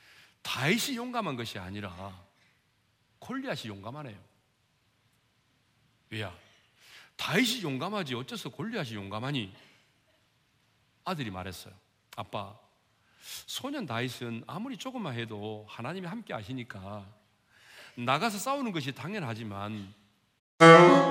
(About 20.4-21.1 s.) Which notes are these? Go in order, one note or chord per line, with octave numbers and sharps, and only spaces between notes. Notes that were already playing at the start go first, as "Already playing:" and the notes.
E3
F3
C#4